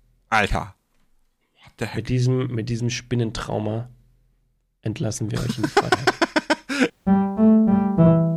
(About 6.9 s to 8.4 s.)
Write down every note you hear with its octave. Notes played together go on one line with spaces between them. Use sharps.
G3
A3
G3
E3